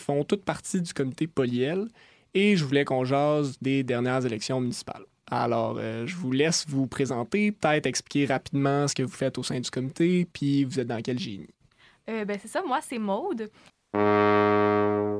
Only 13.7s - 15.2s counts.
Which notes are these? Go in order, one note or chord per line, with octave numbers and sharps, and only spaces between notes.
G#2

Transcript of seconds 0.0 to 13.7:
font toute partie du comité Polyel, et je voulais qu'on jase des dernières élections municipales. Alors, euh, je vous laisse vous présenter, peut-être expliquer rapidement ce que vous faites au sein du comité, puis vous êtes dans quel génie? Euh, ben, c'est ça, moi, c'est Maude.